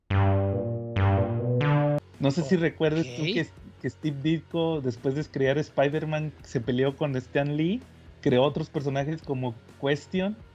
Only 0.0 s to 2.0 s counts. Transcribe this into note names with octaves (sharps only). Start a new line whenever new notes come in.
G2
A#2
G2
A#2
B2
D3